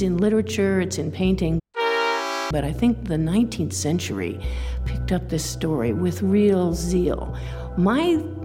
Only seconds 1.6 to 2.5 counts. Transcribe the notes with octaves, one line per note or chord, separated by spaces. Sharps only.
C#4 E4 G4 A#4